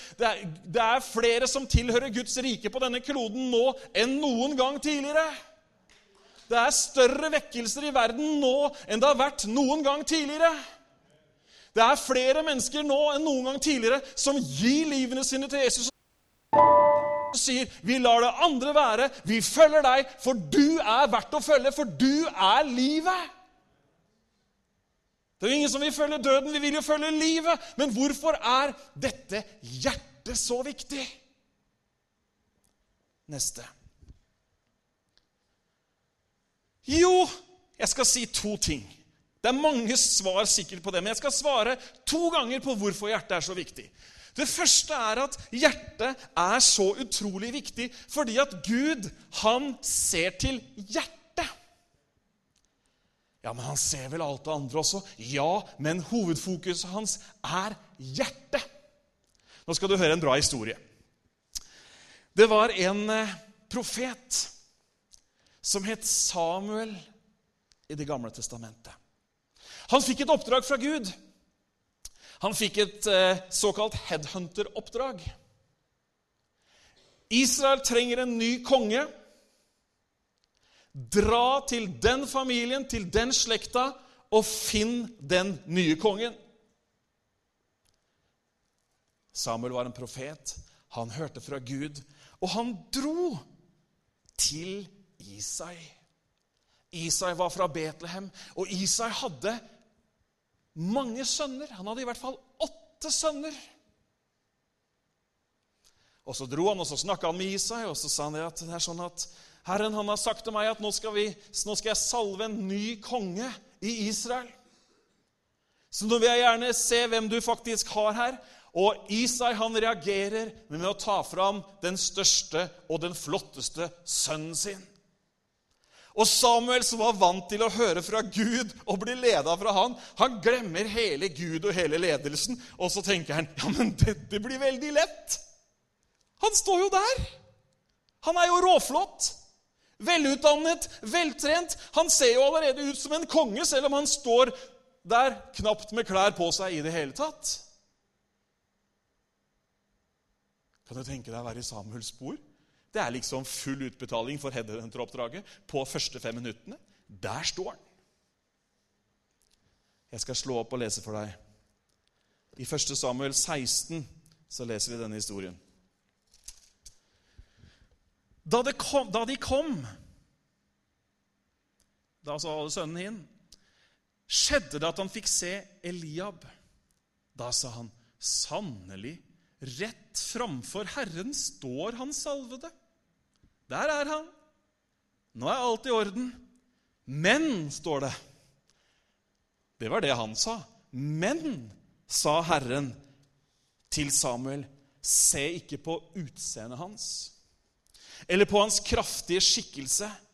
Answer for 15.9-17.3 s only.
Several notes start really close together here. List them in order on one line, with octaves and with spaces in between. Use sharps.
A5 D5 B5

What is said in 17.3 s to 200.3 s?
og sier, 'Vi lar det andre være. Vi følger deg, for du er verdt å følge, for du er livet.' Det er jo ingen som vil følge døden, vi vil jo følge livet. Men hvorfor er dette hjertet så viktig? Neste. Jo, jeg skal si to ting. Det er mange svar sikkert på det, men jeg skal svare to ganger på hvorfor hjertet er så viktig. Det første er at hjertet er så utrolig viktig fordi at Gud, han ser til hjertet. Ja, men han ser vel alt det andre også? Ja, men hovedfokuset hans er hjertet. Nå skal du høre en bra historie. Det var en eh, profet som het Samuel i Det gamle testamentet. Han fikk et oppdrag fra Gud. Han fikk et eh, såkalt headhunter-oppdrag. Israel trenger en ny konge. Dra til den familien, til den slekta, og finn den nye kongen. Samuel var en profet. Han hørte fra Gud, og han dro til Isai. Isai var fra Betlehem, og Isai hadde mange sønner. Han hadde i hvert fall åtte sønner. Og Så dro han og så snakka han med Isai, og så sa han at det er sånn at Herren han har sagt til meg at nå skal, vi, nå skal jeg salve en ny konge i Israel. Så nå vil jeg gjerne se hvem du faktisk har her. Og Isai han reagerer med å ta fram den største og den flotteste sønnen sin. Og Samuel, som var vant til å høre fra Gud og bli leda fra han, han glemmer hele Gud og hele ledelsen, og så tenker han ja, men dette blir veldig lett. Han står jo der. Han er jo råflott. Velutdannet, veltrent. Han ser jo allerede ut som en konge, selv om han står der knapt med klær på seg i det hele tatt. Kan du tenke deg å være i Samuels spor? Det er liksom full utbetaling for headhunteroppdraget på første fem minuttene. Der står han. Jeg skal slå opp og lese for deg. I 1. Samuel 16 så leser vi denne historien. Da, kom, da de kom, da sa alle sønnene inn, skjedde det at han fikk se Eliab. Da sa han, sannelig, rett framfor Herren står han salvede. Der er han. Nå er alt i orden. Men, står det. Det var det han sa. Men, sa Herren til Samuel, se ikke på utseendet hans eller på hans kraftige skikkelse,